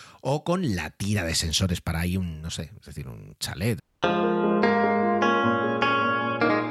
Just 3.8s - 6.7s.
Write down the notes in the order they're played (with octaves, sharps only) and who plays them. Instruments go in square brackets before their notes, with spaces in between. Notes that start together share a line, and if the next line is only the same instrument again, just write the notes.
[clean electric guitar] F3 [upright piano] G#3
[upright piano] A#4
G#3
[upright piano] G#3 [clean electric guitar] A#3
[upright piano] G#3
F4
[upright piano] A#3 [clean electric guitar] C#4
[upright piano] A#2
G#4
[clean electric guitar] C#4 [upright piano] G#4
[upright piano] A#2
A#2
[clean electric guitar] A#3 [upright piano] D#4
[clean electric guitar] G#3